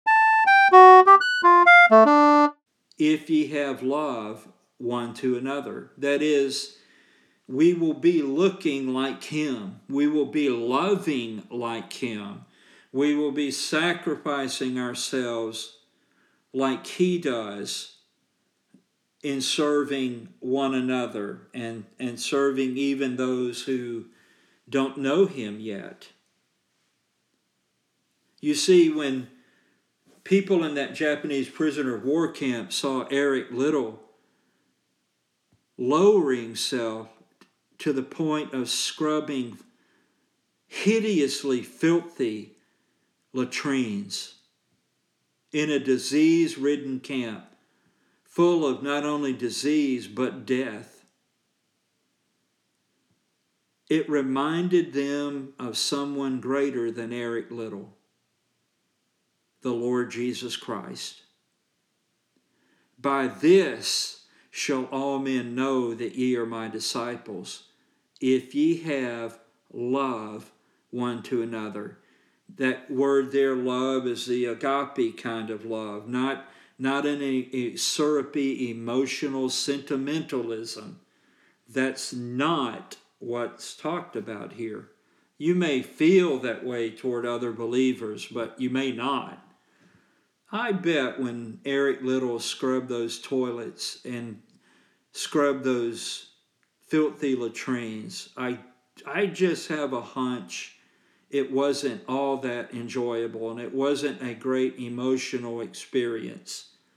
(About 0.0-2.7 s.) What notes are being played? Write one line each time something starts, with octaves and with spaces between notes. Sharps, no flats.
A5
G5
F#4
G4
F#6
F4
F5
A3
D4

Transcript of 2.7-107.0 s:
if ye have love one to another. That is, we will be looking like him, we will be loving like him, we will be sacrificing ourselves like he does in serving one another and, and serving even those who don't know him yet. You see, when people in that Japanese prisoner of war camp saw Eric Liddell lowering himself to the point of scrubbing hideously filthy latrines in a disease ridden camp, full of not only disease but death. It reminded them of someone greater than Eric Liddell, the Lord Jesus Christ. By this shall all men know that ye are my disciples, if ye have love one to another. That word there, love, is the agape kind of love, not not in a, a syrupy emotional sentimentalism. That's not what's talked about here. You may feel that way toward other believers, but you may not. I bet when Eric Liddell scrubbed those toilets and scrubbed those filthy latrines, I, I just have a hunch it wasn't all that enjoyable and it wasn't a great emotional experience,